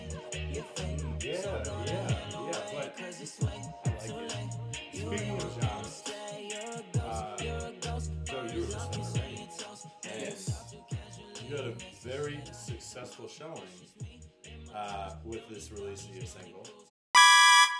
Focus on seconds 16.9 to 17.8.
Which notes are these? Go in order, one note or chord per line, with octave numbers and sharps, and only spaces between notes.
B5 D6 G#6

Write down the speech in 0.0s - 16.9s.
Yeah, yeah, yeah. But I like it. Speaking of genres, uh, Joe, you were listening, right? And you had a very successful showing uh, with this release of your single.